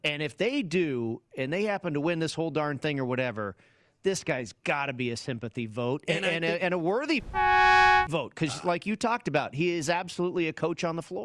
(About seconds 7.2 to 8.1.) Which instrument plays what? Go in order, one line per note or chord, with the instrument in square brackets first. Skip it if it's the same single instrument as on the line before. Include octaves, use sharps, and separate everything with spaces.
[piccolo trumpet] F#4 [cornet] G#5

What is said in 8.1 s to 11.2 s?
vote because, uh, like you talked about, he is absolutely a coach on the floor.